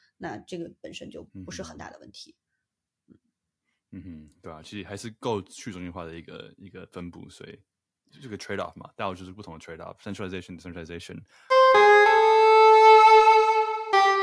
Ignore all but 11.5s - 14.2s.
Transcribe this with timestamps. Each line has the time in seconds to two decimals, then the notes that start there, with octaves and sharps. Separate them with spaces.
11.51 C5
11.74 G#4
12.06 A4
13.93 G4